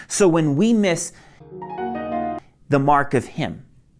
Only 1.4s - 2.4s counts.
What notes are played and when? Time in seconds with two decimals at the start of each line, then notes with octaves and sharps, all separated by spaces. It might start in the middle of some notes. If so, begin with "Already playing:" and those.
Already playing: C#2 D#3
1.51 F#3
1.62 A#5
1.70 G#5
1.78 D#2 F#4 F#5
1.95 D#4 D#5
2.04 D#2
2.12 F4 F5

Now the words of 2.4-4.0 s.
the mark of Him,